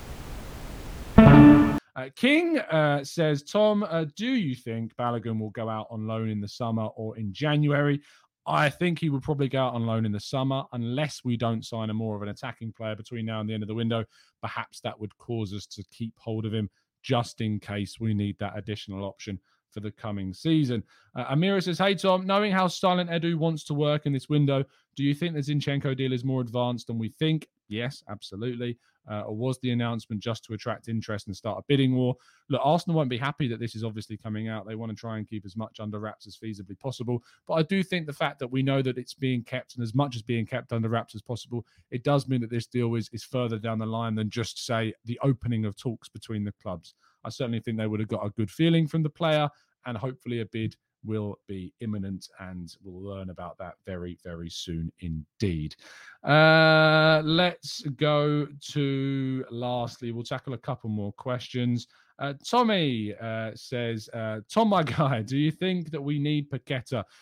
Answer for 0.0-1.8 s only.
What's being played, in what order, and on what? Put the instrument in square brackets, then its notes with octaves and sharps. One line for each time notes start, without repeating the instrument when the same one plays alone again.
[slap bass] A3
C#3
D4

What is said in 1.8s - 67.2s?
Uh, King uh, says, Tom, uh, do you think Balogun will go out on loan in the summer or in January? I think he would probably go out on loan in the summer unless we don't sign a more of an attacking player between now and the end of the window. Perhaps that would cause us to keep hold of him just in case we need that additional option for the coming season. Uh, Amira says, Hey, Tom, knowing how Silent Edu wants to work in this window, do you think the Zinchenko deal is more advanced than we think? Yes, absolutely. Uh, or was the announcement just to attract interest and start a bidding war? Look, Arsenal won't be happy that this is obviously coming out. They want to try and keep as much under wraps as feasibly possible. But I do think the fact that we know that it's being kept and as much as being kept under wraps as possible, it does mean that this deal is, is further down the line than just, say, the opening of talks between the clubs. I certainly think they would have got a good feeling from the player and hopefully a bid will be imminent, and we'll learn about that very, very soon indeed. Uh, let's go to lastly, we'll tackle a couple more questions. Uh, Tommy uh, says, uh, Tom, my guy, do you think that we need Paqueta?